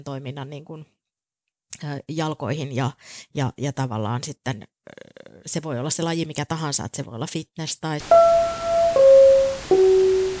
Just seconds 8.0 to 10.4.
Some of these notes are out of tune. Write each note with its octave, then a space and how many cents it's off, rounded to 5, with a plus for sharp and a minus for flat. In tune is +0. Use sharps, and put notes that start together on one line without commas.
E5 +35
C#5 -45
F#4 +35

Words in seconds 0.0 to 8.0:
toiminnan niin kuin jalkoihin ja, ja, ja tavallaan sitten se voi olla se laji mikä tahansa, että se voi olla fitness tai